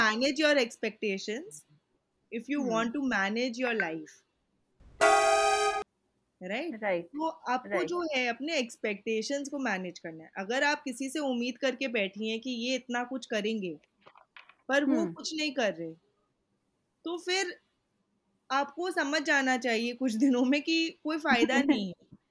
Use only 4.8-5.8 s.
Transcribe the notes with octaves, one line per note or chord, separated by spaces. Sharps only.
E4 F#4 G#4 E5 F5 G5